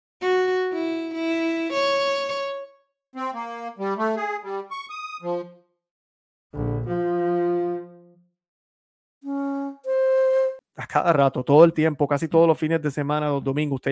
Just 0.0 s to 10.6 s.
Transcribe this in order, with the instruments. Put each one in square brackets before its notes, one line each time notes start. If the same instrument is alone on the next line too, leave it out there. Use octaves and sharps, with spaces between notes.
[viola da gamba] F#4
E4
E4
C#5
[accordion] C4
A#3
G3
A3
G#4
G3
C#6
D#6
F3
[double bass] A#1 [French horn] D3
[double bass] F3 [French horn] F4
[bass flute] C#4
C5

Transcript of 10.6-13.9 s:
a cada rato, todo el tiempo, casi todos los fines de semana, los domingos, usted